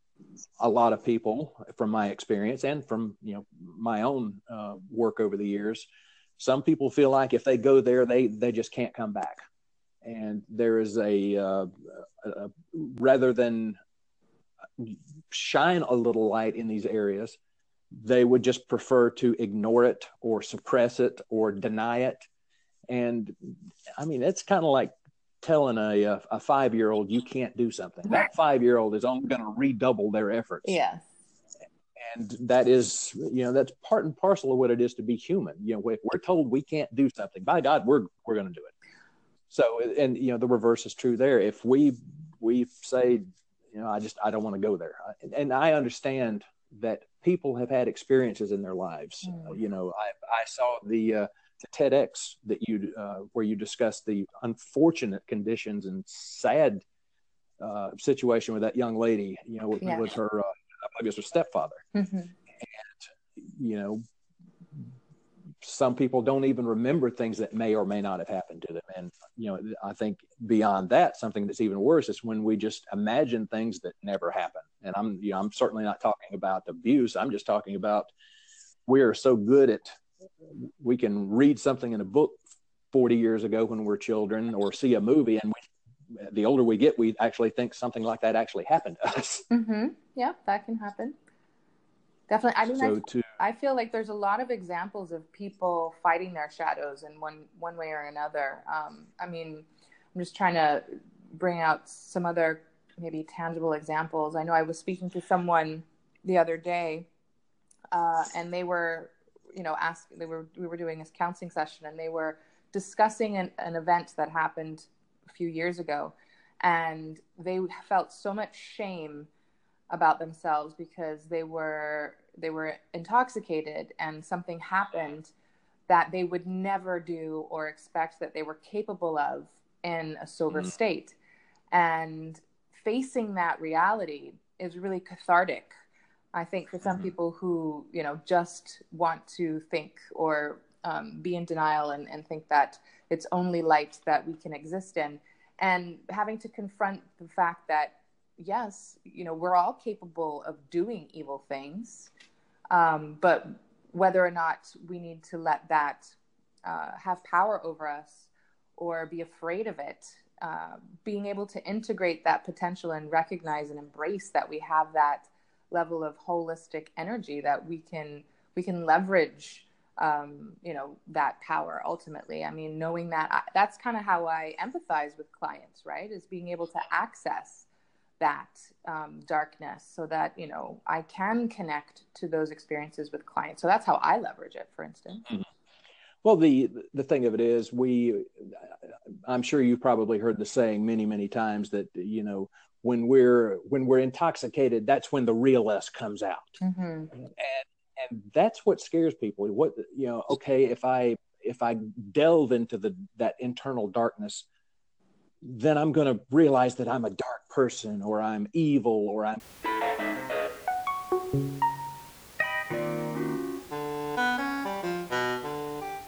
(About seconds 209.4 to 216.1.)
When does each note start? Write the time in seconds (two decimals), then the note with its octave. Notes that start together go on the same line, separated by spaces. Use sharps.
209.64 E4 A4 B5
209.81 A4 C#5 E5 F5 G5 A#5
209.99 G#3 D#4 E5
210.16 C3
210.30 G#4 A4 B4 C#5 D#5
210.68 F#5
210.87 C#6
211.12 F#4
211.33 C#3
211.62 A#5
212.40 D#5 G5 B5
212.70 D#3 A#3 C4 F4 D5
213.15 C#4 F4 F#4
213.71 D3
214.17 B3
214.38 C#4
214.65 G3
214.83 F3
215.11 B2
215.44 D3
215.81 G4